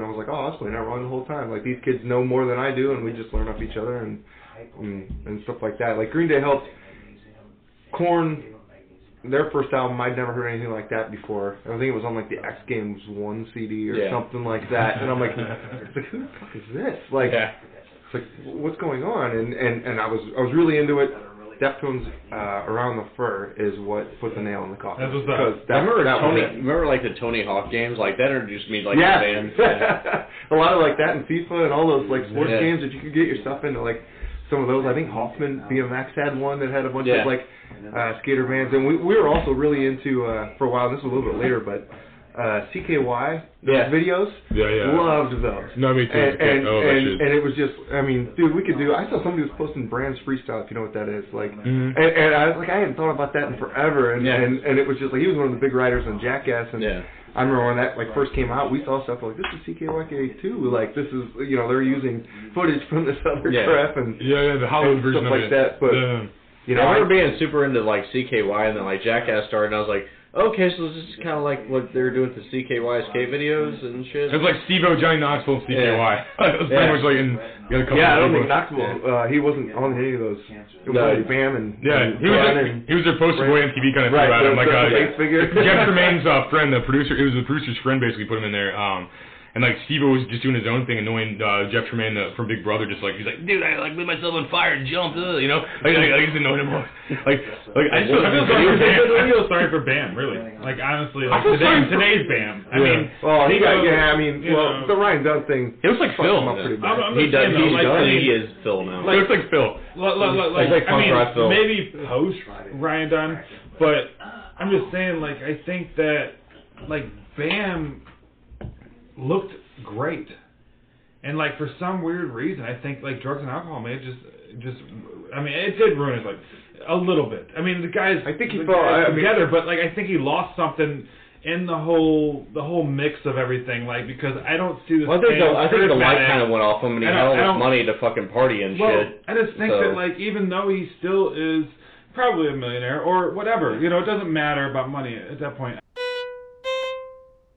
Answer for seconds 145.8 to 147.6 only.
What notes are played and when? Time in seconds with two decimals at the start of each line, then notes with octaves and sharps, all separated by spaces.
145.97 B4
146.65 C5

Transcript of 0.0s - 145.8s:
And I was like, oh, I was playing that wrong the whole time. Like these kids know more than I do, and we just learn off each other and and, and stuff like that. Like Green Day helped. Korn. Their first album, I'd never heard anything like that before. I think it was on like the X Games one CD or Yeah. something like that, and I'm like, it's like, who the fuck is this? Like, Yeah. it's like what's going on and and and I was I was really into it Deftones uh, around the fur is what put the nail in the coffin. That's what's up. Because I that, remember that Tony. it. Remember like the Tony Hawk games? Like that introduced me to like yeah, the band. Yeah. a lot of like that in FIFA and all those like sports Yeah. games that you could get yourself into. Like some of those, I think Hoffman BMX had one that had a bunch Yeah. of like uh, skater bands, and we we were also really into uh, for a while. This was a little bit later, but uh, CKY those Yeah. videos. Yeah, yeah. Loved those. No, me too. And and, Oh, and, and it was just, I mean, dude, we could do. I saw somebody was posting brands freestyle, if you know what that is, like, Mhm. and, and I was like, I hadn't thought about that in forever, and Yeah. and and it was just like he was one of the big writers on Jackass, and Yeah. I remember when that like first came out, we saw stuff like this is CKYK too, like this is you know they're using footage from this other Yeah. crap, and Yeah, yeah, the Hollywood version stuff of like it. that, but- Yeah. you know, I remember being super into like CKY and then like Jackass started, and I was like, okay, so this is kind of like what they were doing with the CKY skate videos and shit. It was like Steve-O, Johnny Knoxville, and CKY. it was pretty much like in the other couple yeah, I don't think people. Knoxville, uh, he wasn't on any of those. It was No. only Bam and Yeah, and he was Ken like, and- he was their poster boy on TV kind of Right, thing about him. the- Like the uh, face figure. Jeff Tremaine's uh, friend, the producer, it was the producer's friend basically put him in there. Um, and like Steve was just doing his own thing, annoying uh, Jeff Tremaine the, from Big Brother. Just like he's like, dude, I like lit myself on fire and jumped, uh, you know. Like, like, I just annoyed him. Like, like I just I feel sorry for Bam. I feel sorry for Bam, really. Like honestly, like today, for- today's Bam. I Yeah. mean, Well, he got, Steve-O, yeah, I mean, you well, know, the Ryan Dunn thing. It looks like Phil. him up pretty I'm, bad. I'm he does. saying, He like, does. He is Phil now. It looks like Phil. Like, like, like, It's like I mean, Phil. maybe post Ryan Dunn, but I'm just saying, like, I think that, like, Bam looked great, and like for some weird reason, I think like drugs and alcohol may have just, just, I mean, it did ruin his life a little bit. I mean, the guys, I think he felt- I mean- together, but like, I think he lost something. In the whole, the whole mix of everything, like because I don't see this. Well, I think the, I think the light kind of went off him, and he had all this money to fucking party and well, shit. I just think so- that like even though he still is probably a millionaire or whatever, you know, it doesn't matter about money at that point.